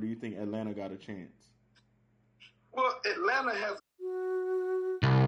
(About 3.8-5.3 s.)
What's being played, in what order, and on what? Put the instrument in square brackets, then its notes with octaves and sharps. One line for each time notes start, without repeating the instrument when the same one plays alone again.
[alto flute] F#4
[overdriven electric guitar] C2